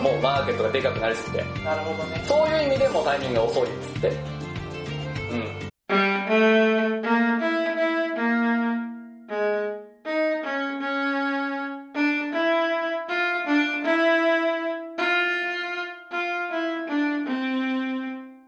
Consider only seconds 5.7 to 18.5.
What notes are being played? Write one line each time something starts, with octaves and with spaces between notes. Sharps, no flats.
G3
A3
A#3
E4
E4
A#3
G#3
D#4
C#4
C#4
D4
E4
F4
D4
E4
F4
F4
E4
D4
C4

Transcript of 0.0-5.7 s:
もうマーケットがでかくなりすぎて。なるほどね。そういう意味でもタイミングが遅いんですって。うん。